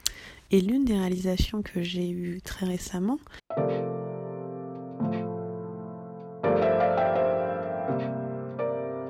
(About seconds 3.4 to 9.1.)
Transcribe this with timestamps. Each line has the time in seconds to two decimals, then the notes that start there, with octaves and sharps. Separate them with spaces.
3.50 E5
3.57 C3 F3 A3 A#4 D5
5.00 A2 F3 A3
6.43 G2 F3 A3 A#4 D5
6.61 C5 E5
6.80 D5 F5
6.97 E5 G5
7.15 C5 E5
7.88 C3 G3 A#3
8.59 A#4 D5